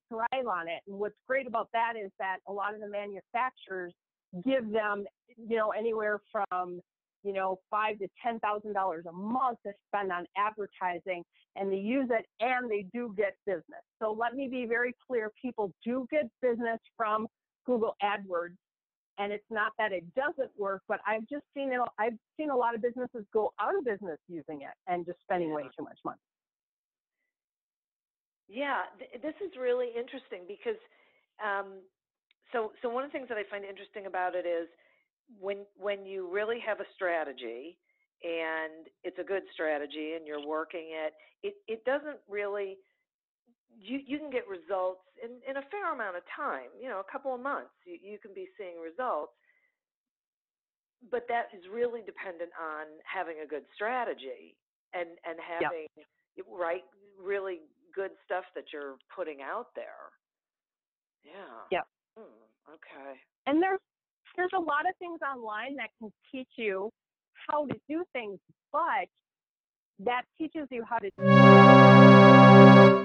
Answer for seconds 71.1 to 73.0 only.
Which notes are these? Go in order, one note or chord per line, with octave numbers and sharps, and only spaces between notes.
C3 G3 C#5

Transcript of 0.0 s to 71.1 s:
thrive on it. And what's great about that is that a lot of the manufacturers give them, you know, anywhere from you know, five to ten thousand dollars a month to spend on advertising, and they use it and they do get business. So let me be very clear: people do get business from Google AdWords, and it's not that it doesn't work, but I've just seen it. I've seen a lot of businesses go out of business using it and just spending way too much money. Yeah, th- this is really interesting because, um, so so one of the things that I find interesting about it is when when you really have a strategy and it's a good strategy and you're working it, it it doesn't really you you can get results in in a fair amount of time. You know, a couple of months you you can be seeing results. But that is really dependent on having a good strategy and and having right really good stuff that you're putting out there. Yeah. Yeah. Hmm, okay. And there's there's a lot of things online that can teach you how to do things, but that teaches you how to